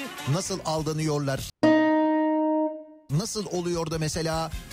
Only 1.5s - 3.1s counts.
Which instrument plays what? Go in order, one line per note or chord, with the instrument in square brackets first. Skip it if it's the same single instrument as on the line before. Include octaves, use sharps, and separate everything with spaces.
[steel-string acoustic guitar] D#4